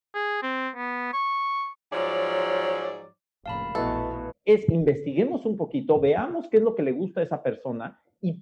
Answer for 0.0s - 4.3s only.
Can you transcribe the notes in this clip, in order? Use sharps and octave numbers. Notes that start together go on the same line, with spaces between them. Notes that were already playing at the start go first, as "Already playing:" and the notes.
G#4
C4
B3
C#6
G#2 F3 F#3 C#5 D5
F1 C#2 A#2 F5 A5 B5
A#1 B2 E3 A3 B3 A4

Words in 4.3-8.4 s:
es investiguemos un poquito, veamos qué es lo que le gusta a esa persona y